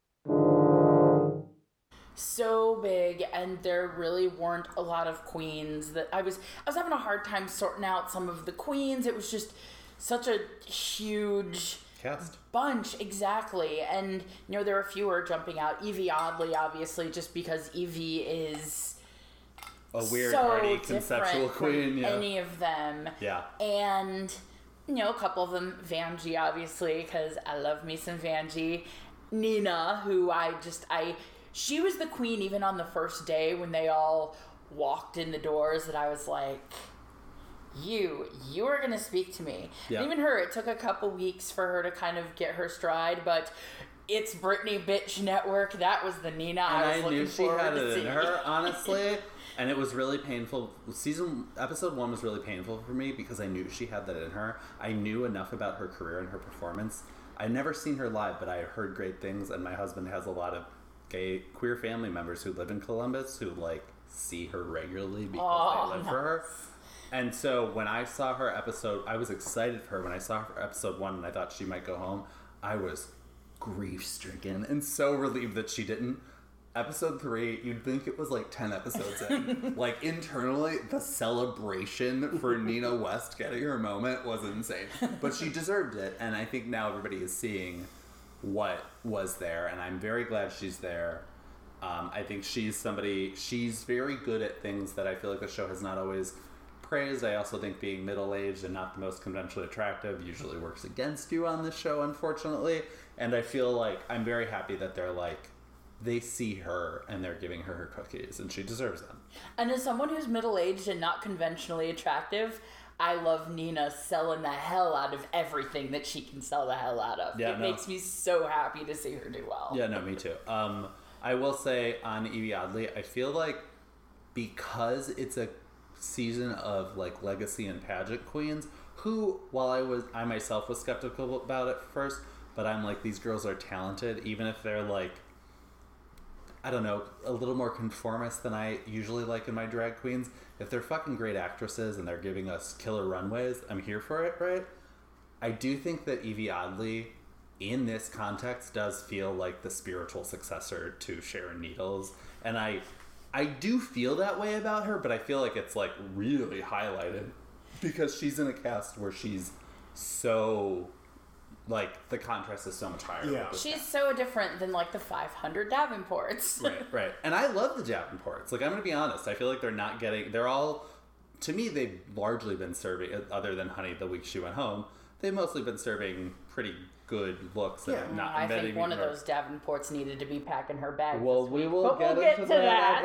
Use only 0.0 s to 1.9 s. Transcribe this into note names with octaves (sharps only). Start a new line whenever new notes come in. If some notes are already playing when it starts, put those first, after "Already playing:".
G#2 D3 D#3 F3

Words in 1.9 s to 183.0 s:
so big and there really weren't a lot of queens that I was I was having a hard time sorting out some of the queens. It was just such a huge Cast. bunch exactly and you know there are fewer jumping out Yvie Oddly obviously just because Yvie is A weird, so arty, conceptual queen. Yeah. any of them yeah. and you know a couple of them Vanjie obviously because I love me some Vanjie Nina who I just I she was the queen even on the first day when they all walked in the doors that I was like you you are gonna speak to me Yeah. even her it took a couple weeks for her to kind of get her stride but it's Britney Bitch Network that was the Nina and I was I, looking knew she had to it in her, honestly. And it was really painful. Season episode one was really painful for me because I knew she had that in her. I knew enough about her career and her performance. I'd never seen her live, but I heard great things. And my husband has a lot of gay queer family members who live in Columbus who like see her regularly because Oh, they live for her. And so when I saw her episode, I was excited for her. When I saw her episode one and I thought she might go home, I was grief stricken and so relieved that she didn't. Episode three, you'd think it was like 10 episodes in. like internally, the celebration for Nina West getting her moment was insane. But she deserved it. And I think now everybody is seeing what was there. And I'm very glad she's there. Um, I think she's somebody, she's very good at things that I feel like the show has not always praised. I also think being middle aged and not the most conventionally attractive usually works against you on this show, unfortunately. And I feel like I'm very happy that they're like, they see her and they're giving her her cookies and she deserves them. And as someone who's middle aged and not conventionally attractive, I love Nina selling the hell out of everything that she can sell the hell out of. Yeah, it no. makes me so happy to see her do well. Yeah, no, me too. Um, I will say on Yvie Oddly, I feel like because it's a season of like legacy and pageant queens, who while I was I myself was skeptical about it first, but I'm like these girls are talented, even if they're like I don't know, a little more conformist than I usually like in my drag queens. If they're fucking great actresses and they're giving us killer runways, I'm here for it, right? I do think that Yvie Oddly, in this context, does feel like the spiritual successor to Sharon Needles, and I, I do feel that way about her, but I feel like it's like really highlighted because she's in a cast where she's so, like the contrast is so much higher. Yeah. with She's so different than like the 500 Davenports. right, right. And I love the Davenports. Like I'm gonna be honest, I feel like they're not getting. They're all, to me, they've largely been serving. Other than Honey, the week she went home, they've mostly been serving pretty good looks Yeah. and not I think one of her- those Davenports needed to be packing her bag. Well, this we week, will but get we'll into get to that, that.